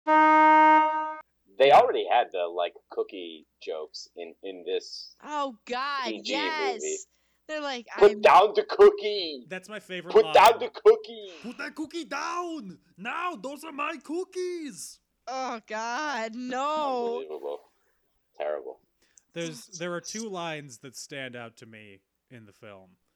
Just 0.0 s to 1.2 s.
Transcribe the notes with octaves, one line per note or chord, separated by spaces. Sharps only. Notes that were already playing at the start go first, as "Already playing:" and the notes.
D#4